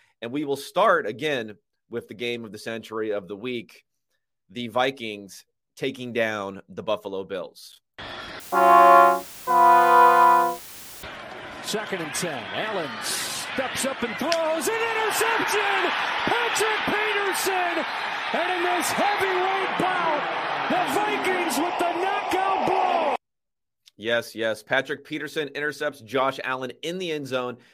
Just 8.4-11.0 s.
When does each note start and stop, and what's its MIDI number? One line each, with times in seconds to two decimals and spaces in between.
8.52 9.15 54
8.52 9.15 61
8.52 9.15 65
9.49 10.51 53
9.49 10.51 59
9.49 10.51 65
9.49 10.51 71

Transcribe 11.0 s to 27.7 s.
Second and 10. Allen steps up and throws an interception. Patrick Peterson. And in this heavyweight bout, the Vikings with the knockout blow. Yes, yes. Patrick Peterson intercepts Josh Allen in the end zone